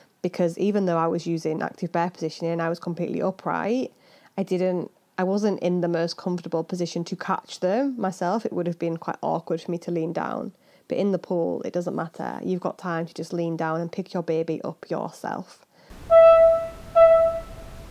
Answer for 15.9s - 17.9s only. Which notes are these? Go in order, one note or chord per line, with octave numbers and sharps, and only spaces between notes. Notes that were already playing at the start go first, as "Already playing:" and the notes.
E5
E5